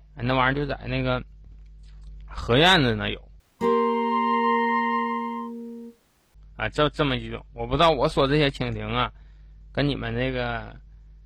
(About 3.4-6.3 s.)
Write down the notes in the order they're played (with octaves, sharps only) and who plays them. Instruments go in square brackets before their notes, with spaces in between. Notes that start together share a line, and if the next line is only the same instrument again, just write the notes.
[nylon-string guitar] A#3 G4 A#4 [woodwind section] A#5 C6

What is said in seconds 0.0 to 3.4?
那玩意儿就在那个河院子那有